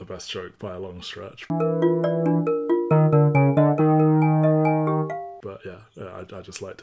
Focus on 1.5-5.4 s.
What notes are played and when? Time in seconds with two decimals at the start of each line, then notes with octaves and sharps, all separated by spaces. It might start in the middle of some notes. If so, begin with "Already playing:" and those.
Already playing: E3 D4
1.60 A#4
1.82 F4
2.04 D5
2.26 D4
2.47 A#4
2.69 F4
2.91 D#3 A#4
3.12 D3 A#4
3.34 C#3 G#5
3.57 D3 D#5
3.78 D#3 A#4
4.00 A#4
4.22 G#5
4.43 D#5
4.65 G#5
4.87 G4
5.10 F5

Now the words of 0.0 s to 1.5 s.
best joke by a long stretch,